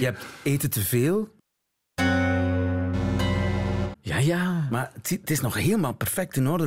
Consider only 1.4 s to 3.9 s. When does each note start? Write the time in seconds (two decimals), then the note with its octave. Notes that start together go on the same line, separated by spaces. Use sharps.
1.98 F#2 F#3 C4 F#5
2.94 G#1 A#2 G3
3.19 C5 B5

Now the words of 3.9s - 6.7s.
Ja, ja. Maar het, het is nog helemaal perfect in orde.